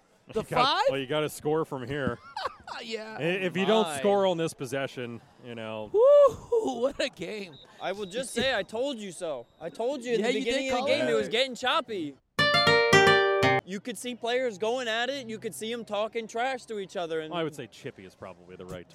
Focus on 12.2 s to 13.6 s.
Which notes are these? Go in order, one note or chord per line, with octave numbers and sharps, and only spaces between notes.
D5
F5
A#4
G4
D5
C3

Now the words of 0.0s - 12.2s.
the You got- five. Well, you got to score from here. Yeah. If you don't my. score on this possession, you know, Woo! What a game. I will just say, I told you so. I told you in Yeah, the beginning of the game it. it was getting choppy.